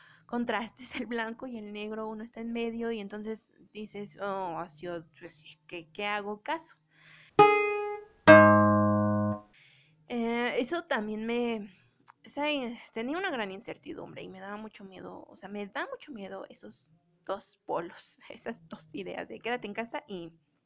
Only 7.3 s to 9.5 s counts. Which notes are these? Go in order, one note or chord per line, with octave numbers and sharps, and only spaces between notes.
G#4
G#2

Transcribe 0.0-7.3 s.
contrastes, el blanco y el negro, uno está en medio y entonces dices, oh, así, ¿qué, ¿qué hago caso?